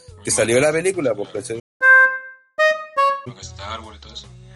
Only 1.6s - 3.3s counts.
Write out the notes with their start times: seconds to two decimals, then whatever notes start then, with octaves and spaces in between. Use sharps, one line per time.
1.82 C5
2.59 D#5
2.97 C#5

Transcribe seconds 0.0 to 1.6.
que salió la película, pues, ¿cachai?